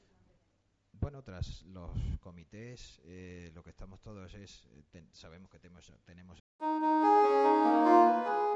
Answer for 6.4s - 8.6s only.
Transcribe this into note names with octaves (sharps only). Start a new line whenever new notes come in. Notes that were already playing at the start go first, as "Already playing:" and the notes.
D#4
D#4
G#4
C#4
D#4
A#3
F4
B4
G#4